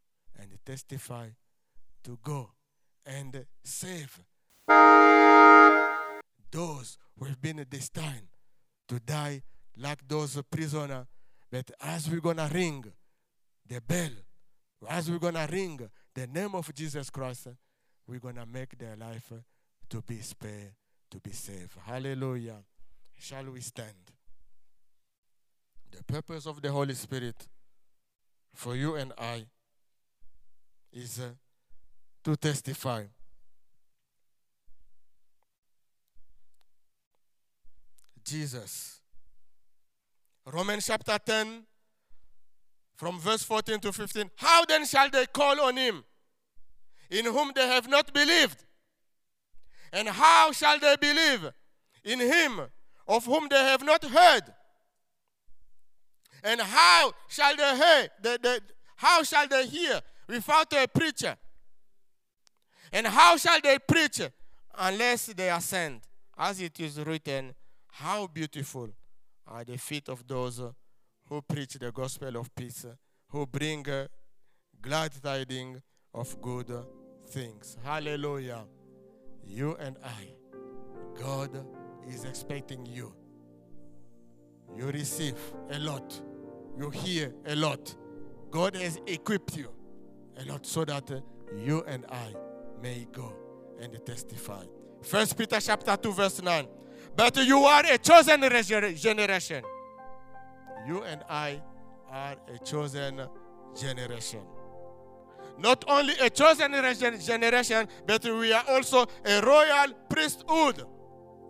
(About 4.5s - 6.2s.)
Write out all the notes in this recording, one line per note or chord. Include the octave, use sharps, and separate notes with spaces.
D#4 G#4 A#4 F5